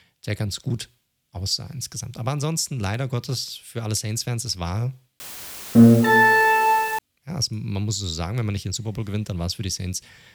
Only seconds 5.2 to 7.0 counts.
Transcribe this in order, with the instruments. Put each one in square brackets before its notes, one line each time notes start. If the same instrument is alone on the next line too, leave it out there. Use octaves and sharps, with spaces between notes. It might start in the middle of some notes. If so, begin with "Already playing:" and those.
[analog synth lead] A#2
[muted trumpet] A4 [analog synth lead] A5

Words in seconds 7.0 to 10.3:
ja, es, man muss so sagen, wenn man nicht den Super Bowl gewinnt, dann war es für die Saints